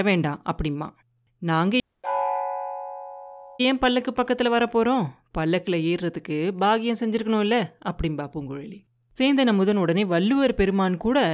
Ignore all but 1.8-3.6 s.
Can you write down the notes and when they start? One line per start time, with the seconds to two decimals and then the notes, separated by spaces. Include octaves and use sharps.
2.04 C#5 F#5 G#5 A5 B5 F#6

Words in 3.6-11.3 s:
ஏன் பல்லக்கு பக்கத்தில் வரப்போகிறோம் பல்லக்கில் ஏறுறதுக்கு பாகியம் செஞ்சுருக்கணும்ல அப்படிம்பா பூங்குழலி. சேந்தன முதன் உடனே வள்ளுவர் பெருமான் கூட